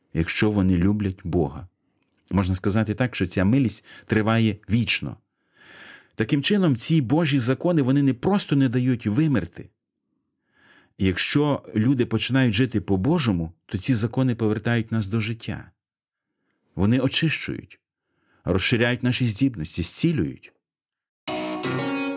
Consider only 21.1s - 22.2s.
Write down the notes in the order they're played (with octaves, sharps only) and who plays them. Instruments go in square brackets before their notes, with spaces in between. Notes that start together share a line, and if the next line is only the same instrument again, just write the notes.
[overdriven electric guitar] D#4 F#4
[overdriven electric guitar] C3 E3 [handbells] C4 F#4
[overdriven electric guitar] C#4 [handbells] A#4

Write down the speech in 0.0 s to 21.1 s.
якщо вони люблять Бога. Можна сказати так, що ця милість триває вічно. Таким чином, ці Божі закони вони не просто не дають вимерти. Якщо люди починають жити по-божому, то ці закони повертають нас до життя. Вони очищують, розширяють наші здібності, зцілюють.